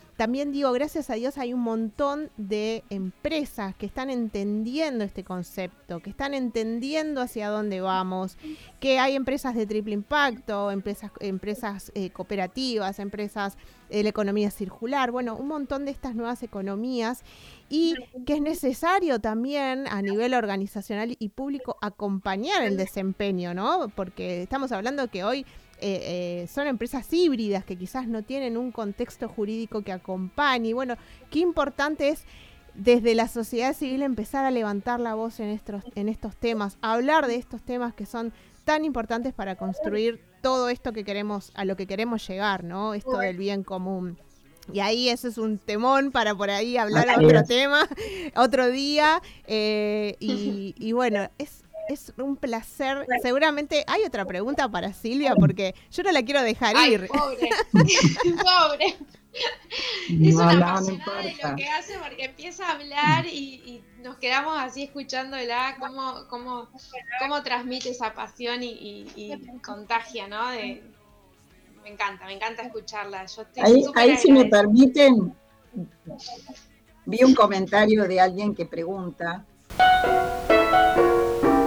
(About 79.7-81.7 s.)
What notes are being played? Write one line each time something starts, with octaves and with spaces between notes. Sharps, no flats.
F#5
F#4 B4 F5
E4 A4 C#5 E5
F#5
F4 A#4 C#5
C#4 E4 G4 A#4